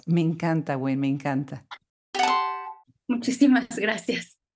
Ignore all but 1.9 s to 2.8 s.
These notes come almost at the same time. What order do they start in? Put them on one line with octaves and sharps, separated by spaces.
G4 F#5 A5 C6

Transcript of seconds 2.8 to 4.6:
Muchísimas gracias.